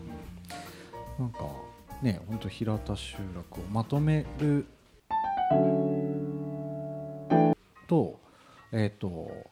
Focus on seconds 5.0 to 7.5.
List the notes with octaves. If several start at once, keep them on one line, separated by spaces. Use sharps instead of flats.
A5
G5
F#5
D3 F#3 C#4 E5
E3 A3 D4 G5